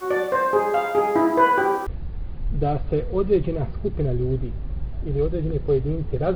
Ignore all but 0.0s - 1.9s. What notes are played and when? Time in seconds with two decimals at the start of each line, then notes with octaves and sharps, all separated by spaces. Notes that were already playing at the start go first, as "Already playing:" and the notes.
Already playing: F#4
0.11 D5
0.32 C5
0.53 G#4
0.74 F5
0.95 G#4
1.16 E4
1.37 B4
1.58 G4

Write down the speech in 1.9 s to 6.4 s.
da se određena skupina ljudi ili određeni pojedinci